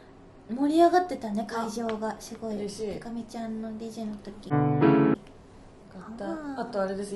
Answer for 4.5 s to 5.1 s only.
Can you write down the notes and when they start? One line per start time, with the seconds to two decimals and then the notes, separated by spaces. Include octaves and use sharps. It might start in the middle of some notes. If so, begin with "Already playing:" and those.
Already playing: B2 D3
4.81 C#3 E3 F#3 A3 C#4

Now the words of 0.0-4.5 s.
盛り上がってたね会場が。すごい。嬉しい。かみちゃんの DJ の時。